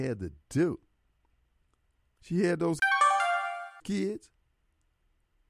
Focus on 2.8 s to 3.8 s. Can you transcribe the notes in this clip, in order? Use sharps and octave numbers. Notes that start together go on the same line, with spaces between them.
G5
C#6
D5
G5
F5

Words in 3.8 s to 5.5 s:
kids.